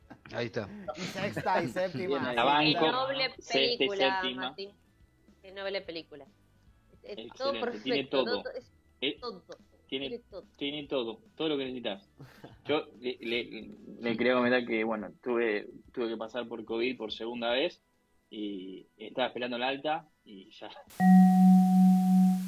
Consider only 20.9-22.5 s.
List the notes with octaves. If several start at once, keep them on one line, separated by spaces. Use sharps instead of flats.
F#3